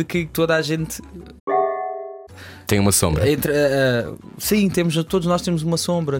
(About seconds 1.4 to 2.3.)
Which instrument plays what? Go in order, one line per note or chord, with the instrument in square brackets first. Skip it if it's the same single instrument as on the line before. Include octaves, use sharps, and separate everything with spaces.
[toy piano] G4 G#4 D#5 E5 F#5